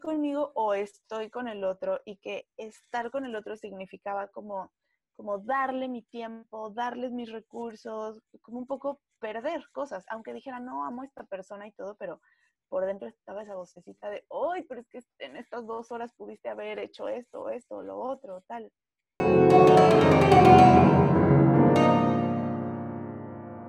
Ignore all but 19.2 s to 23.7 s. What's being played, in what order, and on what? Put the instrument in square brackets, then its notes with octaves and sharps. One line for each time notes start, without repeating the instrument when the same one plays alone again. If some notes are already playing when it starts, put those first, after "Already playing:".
Already playing: [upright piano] F#2 C#3 E3 A3 C4 [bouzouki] F#4
[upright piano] G#1 G#2 F3 A3 C#4 [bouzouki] F#4
[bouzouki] D#4
E4
[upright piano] F2 C3 D#3 G#3 [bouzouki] F4
[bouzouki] D#4
D4
G4
[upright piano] F1 E2 B2 G3 [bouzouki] F#4
[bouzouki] F4
E4
[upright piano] F#1 F#2 D#3
C#2 C#3 E3 G#3 B3
G#2 F3 A#3 D4
[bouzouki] D#4